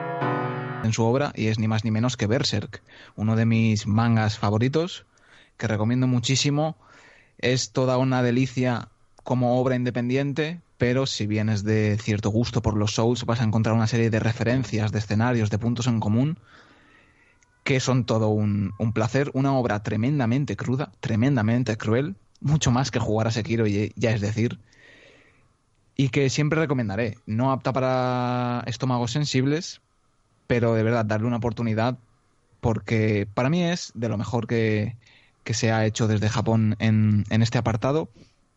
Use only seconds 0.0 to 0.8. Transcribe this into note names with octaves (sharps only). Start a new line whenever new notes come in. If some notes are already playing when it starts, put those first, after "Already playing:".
Already playing: C#3 E3
B2 D3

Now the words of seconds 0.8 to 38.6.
en su obra y es ni más ni menos que Berserk, uno de mis mangas favoritos que recomiendo muchísimo. Es toda una delicia como obra independiente, pero si vienes de cierto gusto por los Souls vas a encontrar una serie de referencias, de escenarios, de puntos en común que son todo un, placer, una obra tremendamente cruda, tremendamente cruel, mucho más que jugar a Sekiro, ya es decir, y que siempre recomendaré. No apta para estómagos sensibles, pero de verdad darle una oportunidad porque para mí es de lo mejor que, que se ha hecho desde Japón en, en este apartado.